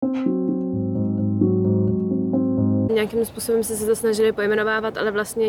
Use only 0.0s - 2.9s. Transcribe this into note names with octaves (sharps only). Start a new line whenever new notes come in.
C4
F#3
F#3
G#2
G#2
G#2
F#3
G#2
G#2
C4
C4
G#2